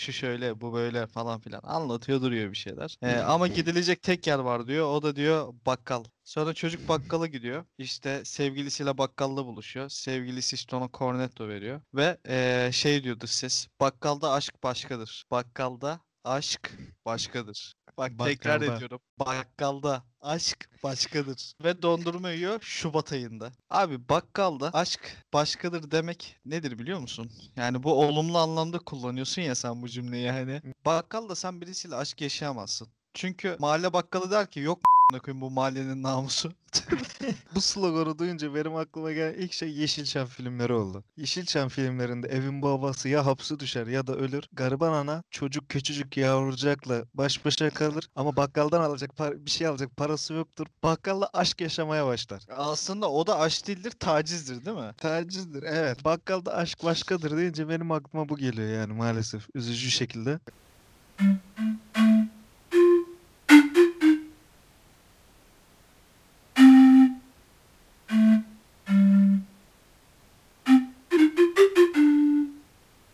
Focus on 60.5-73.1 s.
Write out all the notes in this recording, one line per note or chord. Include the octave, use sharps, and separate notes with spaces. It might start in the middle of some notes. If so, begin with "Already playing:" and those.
G3
A3
A3
F4
D4
F4
D#4
C4
A3
G3
C4
F4
D#4
F4
G4
F4
D4